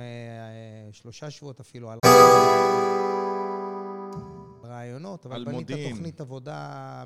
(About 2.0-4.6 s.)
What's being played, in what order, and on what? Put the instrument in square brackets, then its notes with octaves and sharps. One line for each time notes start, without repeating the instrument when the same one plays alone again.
[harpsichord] G3 B3 E4 G#4